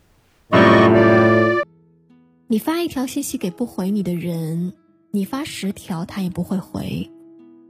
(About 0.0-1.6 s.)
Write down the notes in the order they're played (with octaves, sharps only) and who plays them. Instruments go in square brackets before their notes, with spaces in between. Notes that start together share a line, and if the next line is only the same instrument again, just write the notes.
[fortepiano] F#2 C3 G3 [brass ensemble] A2 [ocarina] F4 [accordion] D5 D#5 C#6
[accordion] D5